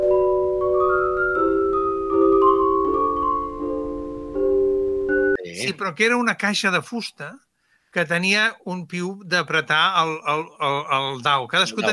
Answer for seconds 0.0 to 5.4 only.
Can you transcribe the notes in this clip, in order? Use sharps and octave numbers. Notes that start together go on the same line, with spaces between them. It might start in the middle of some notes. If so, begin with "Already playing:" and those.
Already playing: F#4 B4 D5
B5
F#4 B4 D5 C#6
D6
D#6
F6
E6
F6
E4 G4 C5 E6
D#6
E4 G4 C5 D6
D#6
D6
C6
C#6
D4 F4 A4 C5 C#6
D6
C#6
C#6
C6
D4 F4 A4 C5
D4 G4 C5
D4 G4 C5 F#6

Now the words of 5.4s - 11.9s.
Sí. sí, però que era una caixa de fusta que tenia un piu d'apretar el, el, el, el dau. Cadascú El dau.